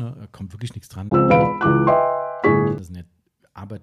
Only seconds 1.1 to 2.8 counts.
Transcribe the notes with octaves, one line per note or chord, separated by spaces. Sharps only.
C#2 F3 C4 E6
E1 C#2 B4 F5 B5 D7
B5
C#2 E3 D6 F#6
B4 D#5 E5 G5 G#5 C6
G1 A2 E4 G#4 C#6 B6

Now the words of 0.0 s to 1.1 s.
ne? äh, kommt wirklich nichts dran.